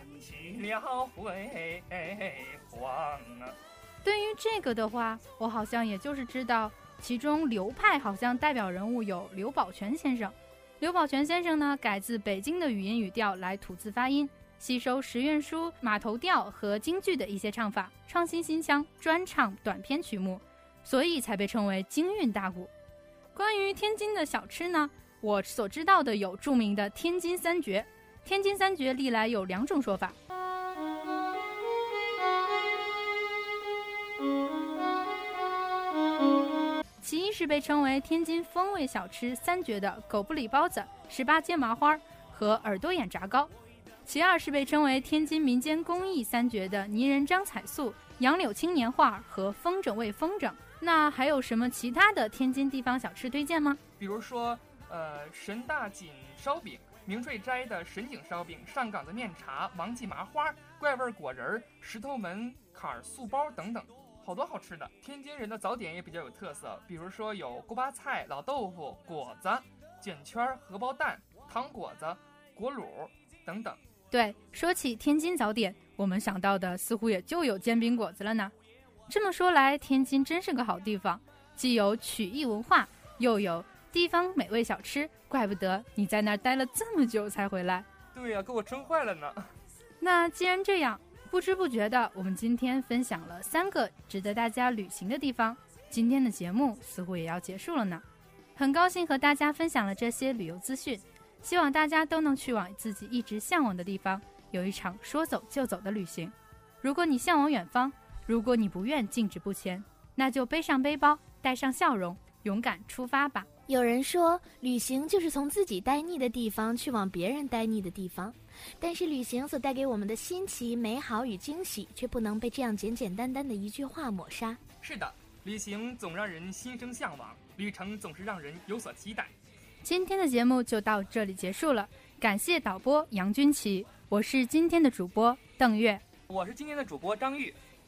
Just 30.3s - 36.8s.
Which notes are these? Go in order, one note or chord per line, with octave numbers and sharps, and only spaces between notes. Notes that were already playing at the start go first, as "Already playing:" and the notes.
Already playing: F#4
D#4
F#4
G#4
A#4
G#4
F#4
G#4
G#4
G#4
C#4
D#4
F#4
G#4
F#4
D#4
C#4
D#4